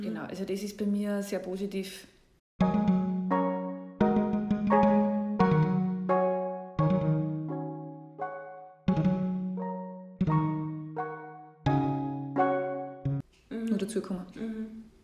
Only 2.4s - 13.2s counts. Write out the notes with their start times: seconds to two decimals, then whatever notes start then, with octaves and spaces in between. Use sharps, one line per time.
2.60 F#3 A#4 D#5 G#5 C#6
2.74 G#3
2.88 F#3
3.31 C#4 A#4 C#5 A#5 C#6
4.00 G#3 F#4 A#4 D#5
4.16 G#3
4.33 G#3
4.50 G#3
4.67 G#3
4.70 G#4 C#5 A#5 C#6
4.83 G#3
5.39 F#3 A#4 F#5 C#6
5.51 D#3
5.62 F#3
6.09 F#4 C#5 G#5 C#6
6.79 D#3 A#4 C#5 G#5 C#6
6.90 F#3
7.01 D#3
7.49 C#4 F#4 C#5 G#5
8.19 G#4 C#5 F#5 C#6
8.88 F#3 G#4 C#5 G#5 C#6
8.96 D#3
9.04 F#3
9.57 A#4 C#5 A#5
10.21 F#3
10.27 D#3 A#4 D#5 A#5 C#6
10.97 A#4 F#5 C#6
11.66 C#3 D#4 F#4 D#5 G#5
12.36 C#4 F#4 C#5 F#5 C#6
13.05 C#3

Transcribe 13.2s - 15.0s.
mhm. nur dazugekommen. Mhm.